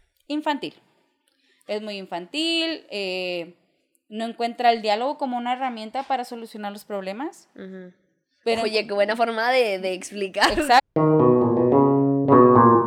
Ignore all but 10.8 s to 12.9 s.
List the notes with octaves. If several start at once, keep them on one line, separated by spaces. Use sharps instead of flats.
D#3
B2
A#2
B2
C#3
C#3
B2
A#2